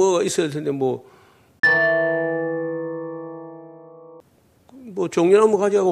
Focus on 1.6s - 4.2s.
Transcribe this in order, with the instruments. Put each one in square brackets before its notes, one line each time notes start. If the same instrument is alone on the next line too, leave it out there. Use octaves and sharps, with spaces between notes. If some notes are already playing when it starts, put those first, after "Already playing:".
[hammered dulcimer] D#3 E3 [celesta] A6